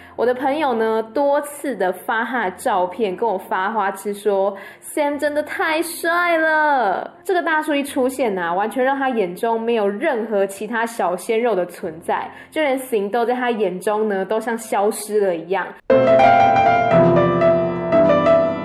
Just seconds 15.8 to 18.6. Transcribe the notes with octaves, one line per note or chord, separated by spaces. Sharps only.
B2 A3 C4 C5
E5
G5
F5
G5
G5
F5
E2 C3 F3 B3 E5
D5
E5
G2 E3 G3 B3 E5
D5
E5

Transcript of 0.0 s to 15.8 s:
我的朋友呢，多次的发他的照片跟我发花痴说，Sam 真的太帅了。这个大叔一出现啊，完全让他眼中没有任何其他小鲜肉的存在，就连行都在他眼中呢，都像消失了一样，